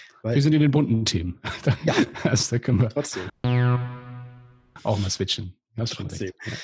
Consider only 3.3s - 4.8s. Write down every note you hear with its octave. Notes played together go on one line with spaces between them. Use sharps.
B2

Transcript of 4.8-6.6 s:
auch mal switchen. Schon Trotzdem.